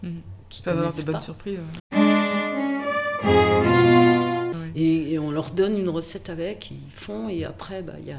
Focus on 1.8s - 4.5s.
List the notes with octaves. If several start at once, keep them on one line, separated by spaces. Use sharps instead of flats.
G#3 D4
C#4
D5
F2 G#2 G#4
B2 F4